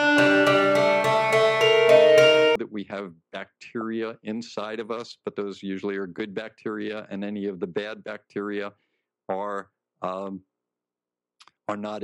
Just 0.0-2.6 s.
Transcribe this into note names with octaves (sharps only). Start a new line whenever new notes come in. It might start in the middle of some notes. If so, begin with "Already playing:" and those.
Already playing: D4
G3
G3
A3
A3
A3
A#4
D#4
A#4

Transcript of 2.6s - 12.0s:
that we have bacteria inside of us, but those usually are good bacteria, and any of the bad bacteria are um, are not